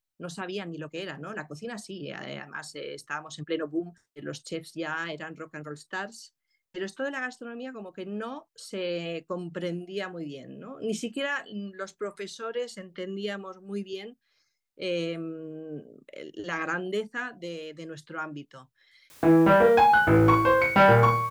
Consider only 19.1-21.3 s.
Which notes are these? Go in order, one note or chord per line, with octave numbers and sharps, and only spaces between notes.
E3
G3
A#3
G#5
F#6
A1
C#6
C5
C#7
G3
A#2
C#6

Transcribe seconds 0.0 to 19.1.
no sabían ni lo que era, ¿no? La cocina sí, además eh, estábamos en pleno boom, los chefs ya eran rock and roll stars, pero esto de la gastronomía como que no se comprendía muy bien, ¿no? Ni siquiera los profesores entendíamos muy bien em, la grandeza de, nuestro ámbito.